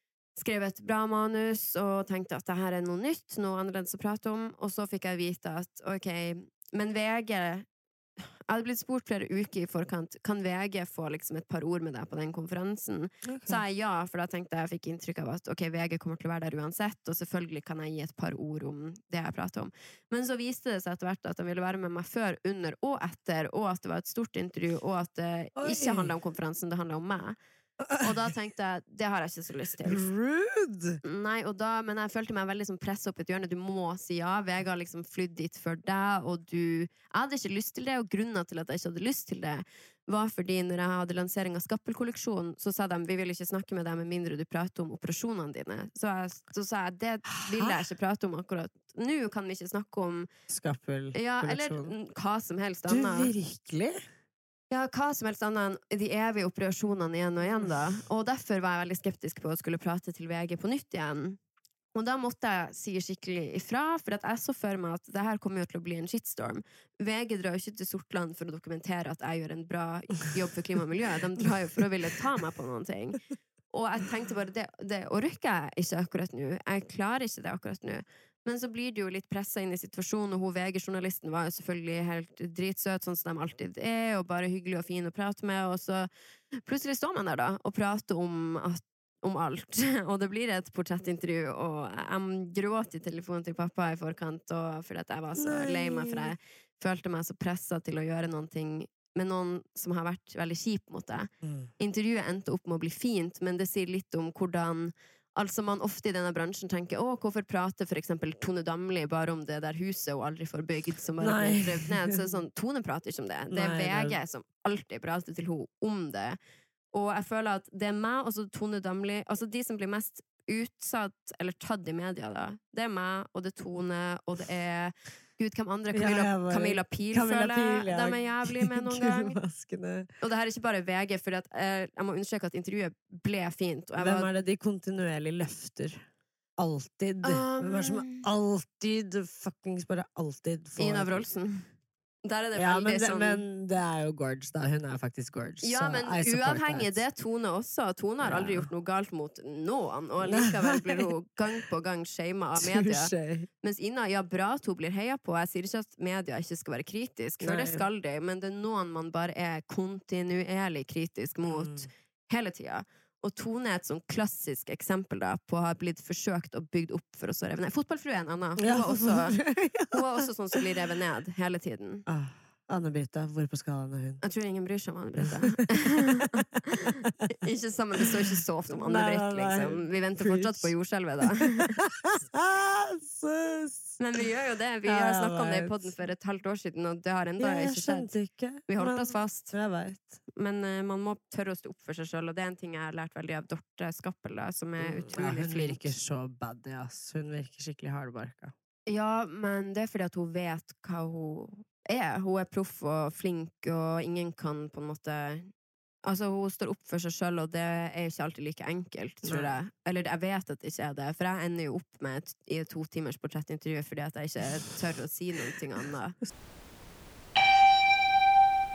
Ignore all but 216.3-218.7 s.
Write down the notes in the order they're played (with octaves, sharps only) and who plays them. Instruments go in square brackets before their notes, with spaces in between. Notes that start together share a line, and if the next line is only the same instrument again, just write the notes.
[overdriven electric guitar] G5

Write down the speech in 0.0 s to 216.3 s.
skrevet et bra manus og tenkte at det her er noe nytt, noe annerledes å prate om, og så fikk jeg vite at ok, men VG jeg hadde blitt spurt flere uker i forkant Kan VG få liksom et par ord med deg på den konferansen. Så Sa jeg ja, for da tenkte jeg jeg fikk inntrykk av at ok, VG kommer til å være der uansett, og selvfølgelig kan jeg gi et par ord om det jeg prater om. Men så viste det seg etter hvert at de ville være med meg før, under og etter, og at det var et stort intervju, og at det Oi. ikke handla om konferansen, det handla om meg. Og da tenkte jeg det har jeg ikke så lyst til. Rude! Nei, da, Men jeg følte meg veldig som pressa opp i et hjørne. Du må si ja. Vega har liksom flydd dit for deg, og du Jeg hadde ikke lyst til det, og grunnen til at jeg ikke hadde lyst til det, var fordi når jeg hadde lansering av Skappelkolleksjonen, så sa de vi vil ikke snakke med deg med mindre du prater om operasjonene dine. Så, jeg, så sa jeg det vil jeg ikke prate om akkurat nå. Kan vi ikke snakke om Skappelkolleksjon. Ja, eller hva som helst Du, virkelig? Ja, hva som helst annet enn de evige operasjonene igjen og igjen, da. Og derfor var jeg veldig skeptisk på å skulle prate til VG på nytt igjen. Og da måtte jeg si skikkelig ifra, for jeg så for meg at det her kommer jo til å bli en shitstorm. VG drar jo ikke til Sortland for å dokumentere at jeg gjør en bra jobb for klima og miljø. De drar jo for å ville ta meg på noen ting. Og jeg tenkte bare det, det orker jeg ikke akkurat nå. Jeg klarer ikke det akkurat nå. Men så blir du jo litt pressa inn i situasjonen, og hun VG-journalisten var jo selvfølgelig helt dritsøt, sånn som de alltid er, og bare hyggelig og fin å prate med, og så plutselig står man der, da, og prater om, at, om alt. Og det blir et portrettintervju, og jeg gråt i telefonen til pappa i forkant, fordi jeg var så lei meg, for jeg følte meg så pressa til å gjøre noen ting med noen som har vært veldig kjip mot deg. Mm. Intervjuet endte opp med å bli fint, men det sier litt om hvordan Altså man ofte i denne bransjen tenker Å, hvorfor prater eksempel Tone Damli bare om det der huset hun aldri får bygd, som bare ble revet ned? Så det sånn, Tone prater ikke om det. Det er Nei, det VG som alltid prater til henne om det. Og jeg føler at det er meg og så Tone Damli Altså de som blir mest utsatt eller tatt i media, da. Det er meg, og det er Tone, og det er Gud, hvem andre? Camilla, ja, bare- Camilla Pil, Camilla føler jeg. Pil, ja. De er jævlig med noen gang. Og det her er ikke bare VG, for at, eh, jeg må understreke at intervjuet ble fint. Jeg Hvem var, er det de kontinuerlig løfter? Alltid. Hvem er det som Um, alltid, fuckings bare alltid får Ina Wroldsen. Der er det Ja, veldig men det, sånn men det er jo Gorge, da. Hun er faktisk Gorge. Ja, men uavhengig, det Tone også. Tone har aldri gjort noe galt mot noen, og likevel blir hun gang på gang shama av media. Mens Ina, ja, bra at hun blir heia på. Jeg sier ikke at media ikke skal være kritisk, for det skal de, men det er noen man bare er kontinuerlig kritisk mot Mm. hele tida. Og Tone er et sånn klassisk eksempel da, på å ha blitt forsøkt og bygd opp for å så revet ned. Fotballfrue er en annen. Hun er også, hun også sånn som blir revet ned hele tiden. Anne-Brita, hvor på skalaen er hun? Jeg tror ingen bryr seg om Anne-Brita. ikke sammen, Det står ikke så ofte om Anne-Britt, liksom. Vi venter fortsatt på jordskjelvet, da. Men vi gjør jo det. Vi har snakka om det i poden for et halvt år siden, og det har ennå Ja, ikke skjedd. ikke. Vi holdt men- oss fast. Men uh, man må tørre å stå opp for seg sjøl, og det er en ting jeg har lært veldig av Dorte Skappel, da, som er utrolig Ja, hun flink. virker så baddy, ass. Hun virker skikkelig hardbarka. Ja, men det er fordi at hun vet hva hun er. Hun er proff og flink, og ingen kan på en måte Altså, hun står opp for seg sjøl, og det er ikke alltid like enkelt, tror Nei. jeg. Eller jeg vet at det ikke er det, for jeg ender jo opp med et, i et to timers portrettintervju fordi at jeg ikke tør å si noe annet.